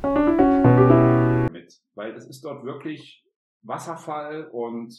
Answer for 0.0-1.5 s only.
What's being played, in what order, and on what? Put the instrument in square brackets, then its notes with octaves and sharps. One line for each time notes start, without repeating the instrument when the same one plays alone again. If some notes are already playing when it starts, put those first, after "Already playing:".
[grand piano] C#4
D4
E4
[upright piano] C#4 [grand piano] F#4
[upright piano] B2
[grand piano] G4
[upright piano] E4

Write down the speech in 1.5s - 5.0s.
mit, weil es ist dort wirklich Wasserfall und